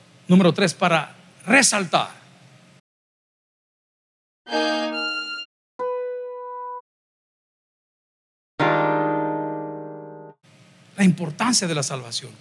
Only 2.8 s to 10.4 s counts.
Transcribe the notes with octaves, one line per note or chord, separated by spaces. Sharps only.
A#3 D#4 G#5 G6
F6
B4
D#3 G3 G#3 D4 D#4 F4